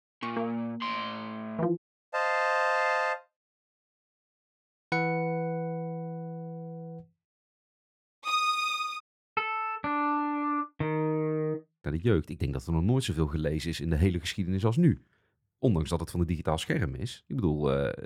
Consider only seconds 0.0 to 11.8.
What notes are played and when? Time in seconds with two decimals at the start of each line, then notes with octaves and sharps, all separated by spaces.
0.23 A#2 C#6
0.36 A#3
0.82 A2 C6
1.59 E3 F3
2.14 C5 D#5 F5 A5
4.92 E3 B4 F#5 C#7
8.26 D#6
9.37 A4
9.84 D4
10.80 D#3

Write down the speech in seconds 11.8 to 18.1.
naar de jeugd. Ik denk dat er nog nooit zoveel gelezen is in de hele geschiedenis als nu. Ondanks dat het van een digitaal scherm is. Ik bedoel, uh,